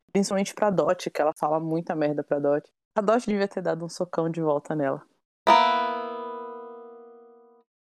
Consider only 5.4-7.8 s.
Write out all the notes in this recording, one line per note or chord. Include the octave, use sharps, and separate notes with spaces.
A#3 B3 E4